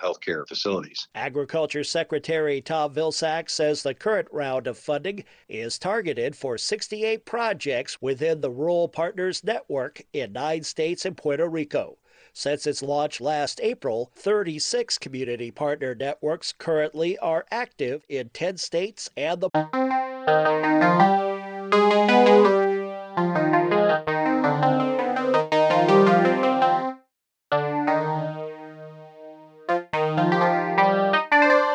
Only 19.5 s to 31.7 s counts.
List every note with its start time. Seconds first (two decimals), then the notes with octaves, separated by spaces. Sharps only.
19.54 D#3 D#4
19.73 C4
19.91 C4
20.27 D#3 D#4
20.45 D#3 D#4
20.63 D#3 D#4
20.81 F3 F4
21.00 G3 G4
21.72 G#3 G#4
21.91 G#3 G#4
22.08 B3 B4
22.26 G#3 G#4
22.45 G3 G4
23.17 F3 F4
23.35 D#3 D#4
23.53 F3 F4
23.71 G#3 G#4
23.89 D#3 D#4
24.07 D#3 D#4
24.25 C4
24.44 D3 D4
24.63 C4
24.80 C4
24.99 B3
25.16 C4
25.34 D#3 D#4
25.52 D#3 D#4
25.70 F3 F4
25.88 G3 G4
26.06 F3 F4
26.25 C4
26.43 C4
26.62 C4
27.52 D3 D4
27.87 D#3 D#4
29.69 F3 F4
29.93 D#3 D#4
30.17 F3 F4
30.32 G4
30.41 F3 F4
30.78 G3 G4
31.13 D#4 D#5
31.32 D4 D5
31.42 C5
31.50 D4 D5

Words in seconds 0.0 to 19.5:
healthcare facilities. Agriculture Secretary Tom Vilsack says the current round of funding is targeted for 68 projects within the Rural Partners Network in nine states and Puerto Rico. Since its launch last April, 36 community partner networks currently are active in 10 states and the